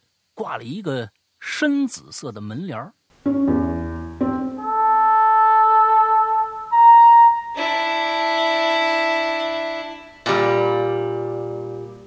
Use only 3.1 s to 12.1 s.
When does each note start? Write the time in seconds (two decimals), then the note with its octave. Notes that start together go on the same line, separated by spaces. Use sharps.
3.26 C#4
3.48 E2
4.21 C4
4.59 A4
6.72 A#5
7.55 D4 E4
10.26 A#2 G3